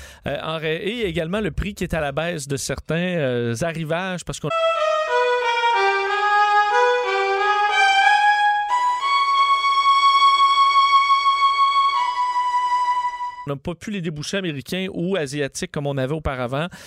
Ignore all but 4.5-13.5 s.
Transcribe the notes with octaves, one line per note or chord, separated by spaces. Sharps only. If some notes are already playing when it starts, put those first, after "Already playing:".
Already playing: E5
D#5
B4
A#4
G4
G#4
B4
G4
G#4
G5
G#5
B5
C#6
C#6
B5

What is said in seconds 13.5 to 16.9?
n'a pas pu les déboucher américains ou asiatiques comme on avait auparavant.